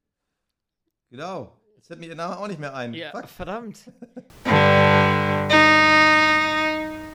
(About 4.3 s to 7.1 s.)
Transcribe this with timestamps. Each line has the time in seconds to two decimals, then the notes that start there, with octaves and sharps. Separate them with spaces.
4.46 G2 D3
5.50 D#4